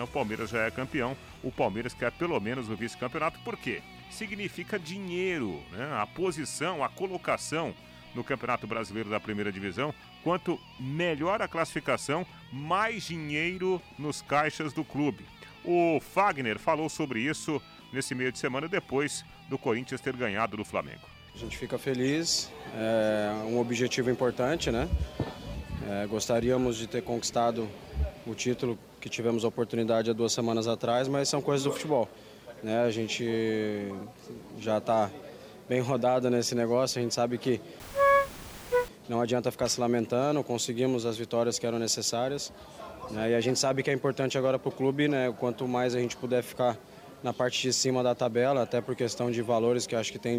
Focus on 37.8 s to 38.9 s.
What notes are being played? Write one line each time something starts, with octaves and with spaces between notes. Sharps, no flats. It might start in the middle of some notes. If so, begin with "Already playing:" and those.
C#5
B4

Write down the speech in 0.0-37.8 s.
O Palmeiras já é campeão, o Palmeiras quer pelo menos o vice-campeonato, por quê? Significa dinheiro, né? A posição, a colocação no Campeonato Brasileiro da Primeira Divisão. Quanto melhor a classificação, mais dinheiro nos caixas do clube. O Fagner falou sobre isso nesse meio de semana depois do Corinthians ter ganhado do Flamengo. A gente fica feliz, é um objetivo importante, né? É, gostaríamos de ter conquistado o título que tivemos a oportunidade há duas semanas atrás, mas são coisas do futebol. Né? A gente já está bem rodado nesse negócio, a gente sabe que